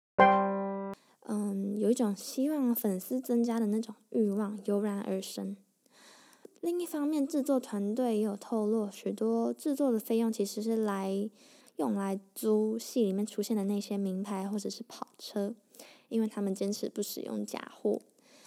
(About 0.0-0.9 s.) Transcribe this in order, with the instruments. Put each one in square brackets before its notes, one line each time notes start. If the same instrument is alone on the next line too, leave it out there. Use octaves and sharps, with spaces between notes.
[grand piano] G3 [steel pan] C5 G5 C6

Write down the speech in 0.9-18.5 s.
嗯，有一种希望粉丝增加的那种欲望油然而生。另一方面，制作团队也有透露，许多制作的费用其实是来用来租戏里面出现的那些名牌或者是跑车，因为他们坚持不使用假货。